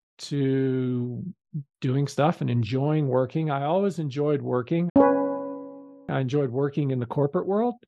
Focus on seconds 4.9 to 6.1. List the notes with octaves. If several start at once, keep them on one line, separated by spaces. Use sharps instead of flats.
C#4 B4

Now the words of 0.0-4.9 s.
to doing stuff and enjoying working. I always enjoyed working.